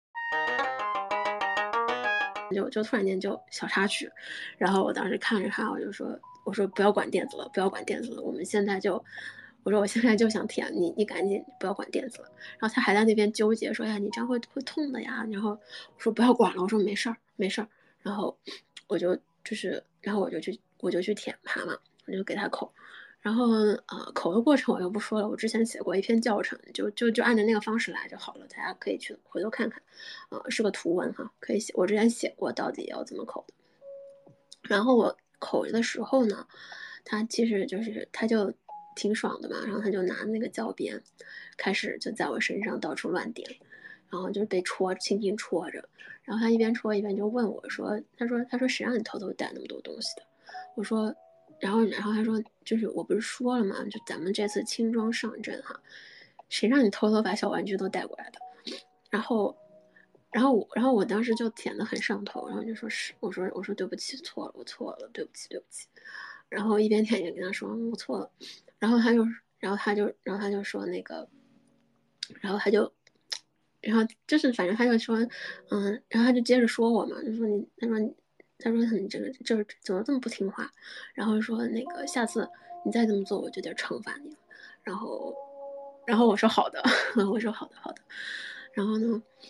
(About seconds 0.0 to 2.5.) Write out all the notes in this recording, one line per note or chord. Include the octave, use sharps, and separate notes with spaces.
A#5
D#3 D#4
B2 B3
C#4
C3 C4
G#3 C6
G3
G#3 B5
G#3
G3 A#5
G#3
A#3
B2 B3
G#3 G#5
G3
G#3